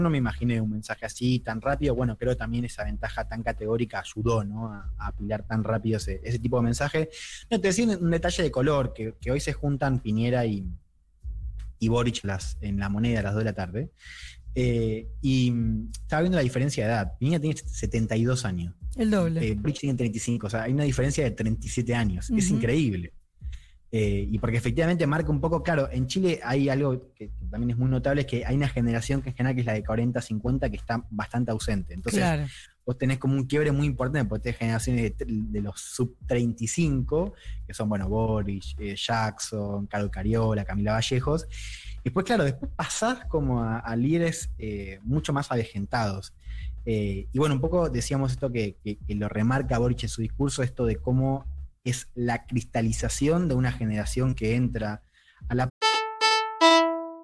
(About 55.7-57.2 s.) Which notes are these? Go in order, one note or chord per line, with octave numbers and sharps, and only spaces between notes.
A4
A4
E4